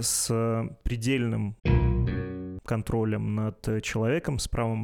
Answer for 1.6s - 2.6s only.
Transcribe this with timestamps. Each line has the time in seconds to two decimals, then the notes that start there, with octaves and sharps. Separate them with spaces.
1.65 B1 A#2 D#3
2.07 F#2